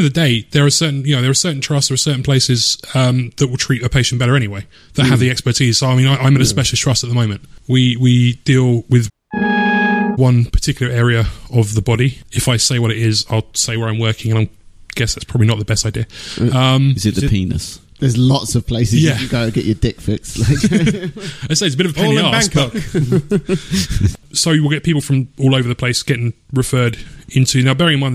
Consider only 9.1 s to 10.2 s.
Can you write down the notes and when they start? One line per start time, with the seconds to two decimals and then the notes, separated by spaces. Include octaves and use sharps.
9.34 G3 G#3 A#3 G#5